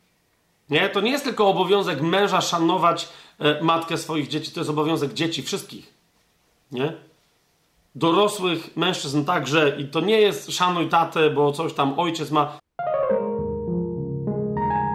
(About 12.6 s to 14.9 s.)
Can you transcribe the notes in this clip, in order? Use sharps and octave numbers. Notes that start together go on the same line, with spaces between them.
F5
D#5
C#5
C5
G#3 A#4
D#2
F3
C#3
G#3
D#2 A#5
G#5